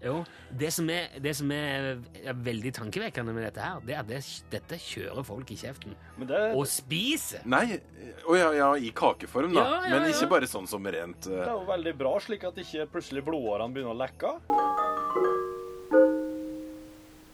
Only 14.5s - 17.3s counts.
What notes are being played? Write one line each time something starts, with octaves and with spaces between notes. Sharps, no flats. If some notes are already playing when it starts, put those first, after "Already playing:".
Already playing: D4 G4 A#4
D5 D6
D#5 D#6
D6
C6
F#4 A#4
D5 D6
D#4 A4 C5